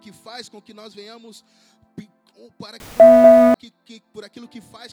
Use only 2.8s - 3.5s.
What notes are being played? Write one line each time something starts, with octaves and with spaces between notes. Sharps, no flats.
B3 E5
E5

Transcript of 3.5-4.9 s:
que, que, por aquilo que faz